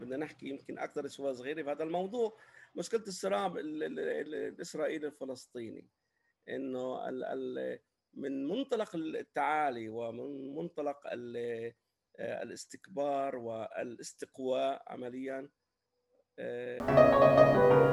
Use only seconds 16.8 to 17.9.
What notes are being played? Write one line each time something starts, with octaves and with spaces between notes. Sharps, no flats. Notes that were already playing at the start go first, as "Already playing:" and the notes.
Already playing: E2
C#3 E5
D#5
C#3
C#5
C#3 D#5
C#3 D#5
G3 B4
C#3 A#4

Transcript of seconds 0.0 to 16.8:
بدنا نحكي يمكن أكثر شوي صغيرة في هذا الموضوع مشكلة الصراع الإسرائيلي الفلسطيني. إنه ال... ال... من منطلق التعالي ومن منطلق ال... الاستكبار والاستقواء عمليا